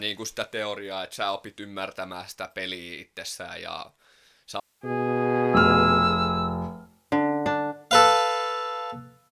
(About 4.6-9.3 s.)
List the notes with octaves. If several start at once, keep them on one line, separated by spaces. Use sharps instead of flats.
B2 G#4
F1 E6 F6
D3
D4
A4 B4 F5